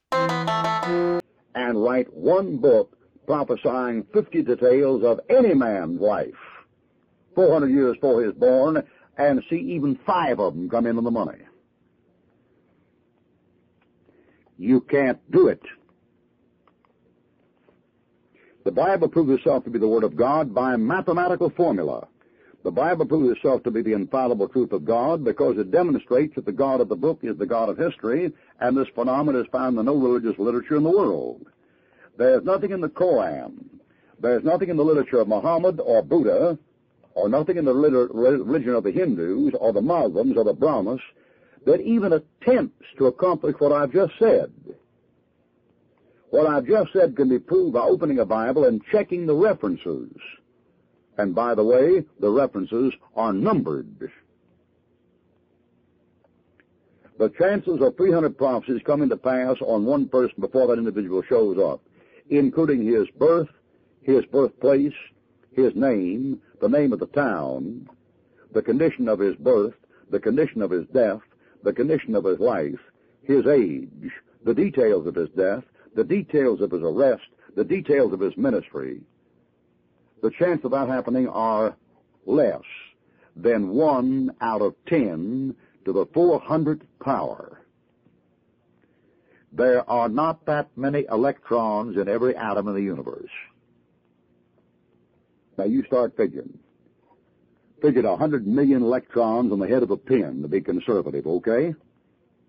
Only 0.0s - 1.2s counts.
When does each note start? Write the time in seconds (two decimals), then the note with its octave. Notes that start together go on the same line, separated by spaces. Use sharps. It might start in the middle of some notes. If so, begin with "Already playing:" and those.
0.12 E3 C4
0.29 B3
0.47 A3
0.64 A3
0.83 F3 B3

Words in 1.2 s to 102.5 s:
and write one book prophesying 50 details of any man's life, 400 years before he was born, and see even five of them come into the money. You can't do it. The Bible proves itself to be the Word of God by mathematical formula. The Bible proves itself to be the infallible truth of God because it demonstrates that the God of the book is the God of history, and this phenomenon is found in no religious literature in the world. There's nothing in the Koran, there's nothing in the literature of Muhammad or Buddha, or nothing in the religion of the Hindus or the Muslims or the Brahmins that even attempts to accomplish what I've just said. What I've just said can be proved by opening a Bible and checking the references. And by the way, the references are numbered. The chances of 300 prophecies coming to pass on one person before that individual shows up including his birth, his birthplace, his name, the name of the town, the condition of his birth, the condition of his death, the condition of his life, his age, the details of his death, the details of his arrest, the details of his ministry. The chance of that happening are less than one out of ten to the 400th power. There are not that many electrons in every atom in the universe. Now you start figuring. A hundred million electrons on the head of a pin to be conservative, okay?